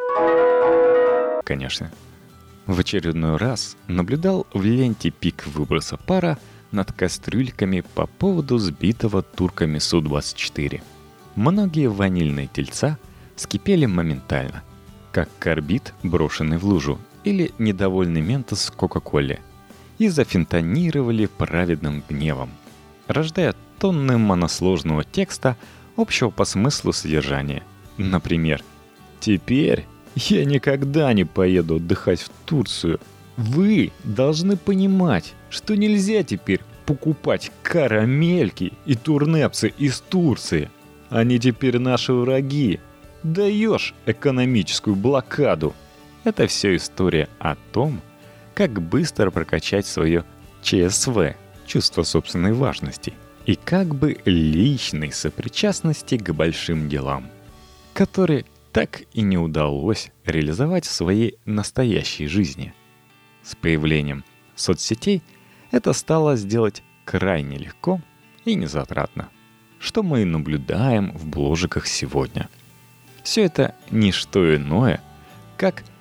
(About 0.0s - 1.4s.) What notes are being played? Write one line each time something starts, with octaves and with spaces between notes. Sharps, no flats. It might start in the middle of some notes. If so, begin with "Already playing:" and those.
Already playing: B4
C#5
G#3 B3 E4 D5
D#5
F5
E5
A3 C#4 E4 F5
E5
F5
D#5
A#3 D#4 E5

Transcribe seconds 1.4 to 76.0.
конечно. В очередной раз наблюдал в ленте пик выброса пара– над кастрюльками по поводу сбитого турками Су-24. Многие ванильные тельца скипели моментально, как карбид, брошенный в лужу, или недовольный ментос в Кока-Коле, и зафинтонировали праведным гневом, рождая тонны моносложного текста общего по смыслу содержания. Например, «Теперь я никогда не поеду отдыхать в Турцию. Вы должны понимать, что нельзя теперь покупать карамельки и турнепсы из Турции. Они теперь наши враги. Даешь экономическую блокаду. Это все история о том, как быстро прокачать свое ЧСВ, чувство собственной важности, и как бы личной сопричастности к большим делам, которые так и не удалось реализовать в своей настоящей жизни. С появлением соцсетей– это стало сделать крайне легко и незатратно, что мы и наблюдаем в бложиках сегодня. Все это не что иное, как